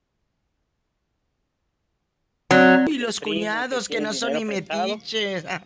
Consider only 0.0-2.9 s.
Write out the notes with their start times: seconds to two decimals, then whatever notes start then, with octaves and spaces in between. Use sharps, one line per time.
2.51 F#3 C4 D5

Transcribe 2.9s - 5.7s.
Uy, los primo, cuñados que no son ni metiches.